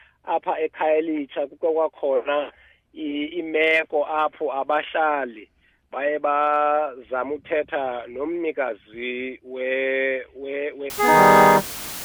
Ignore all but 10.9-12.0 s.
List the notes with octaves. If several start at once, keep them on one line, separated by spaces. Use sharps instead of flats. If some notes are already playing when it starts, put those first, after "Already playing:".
D#3 G3 B3 D#4 G#4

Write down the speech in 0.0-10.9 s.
apha ekhaya elitsha kukho kwakhona imeko apho abahlali baye bazama uthetha nomnikazi